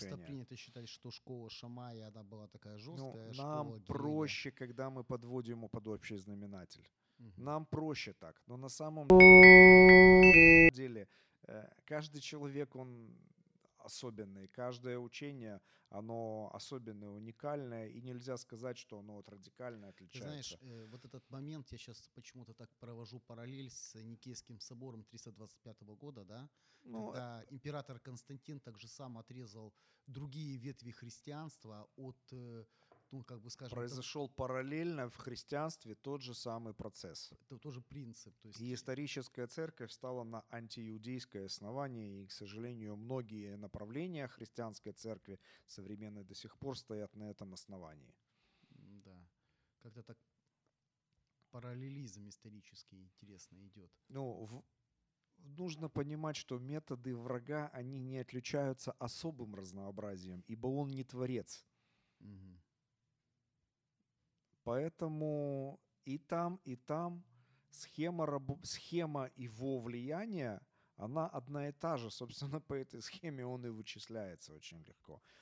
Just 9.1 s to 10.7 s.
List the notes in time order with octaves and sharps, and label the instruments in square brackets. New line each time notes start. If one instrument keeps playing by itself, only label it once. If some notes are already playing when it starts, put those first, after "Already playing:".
Already playing: [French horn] F#3
[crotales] C#7
B6
B6
E7
[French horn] E3 [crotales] D#7